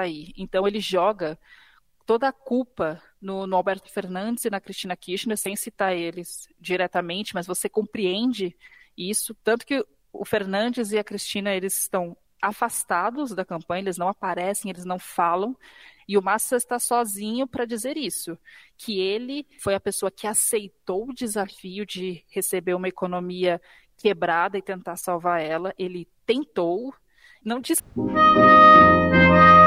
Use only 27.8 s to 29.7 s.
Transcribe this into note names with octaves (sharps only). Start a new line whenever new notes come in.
A#2 G3 C4 D#4
D#5
A#2 G3 C4 D#4 D#5
F2 F3 C4 D#4
F2 F3 C4 D#4 C5
D#5